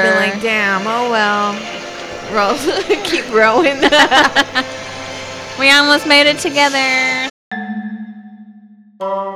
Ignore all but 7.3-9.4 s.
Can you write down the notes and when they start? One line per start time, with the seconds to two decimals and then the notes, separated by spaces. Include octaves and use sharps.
7.51 G#3 A3
9.01 G3 B5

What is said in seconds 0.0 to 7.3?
been like, damn, oh well. Roll, keep rowing. we almost made it together.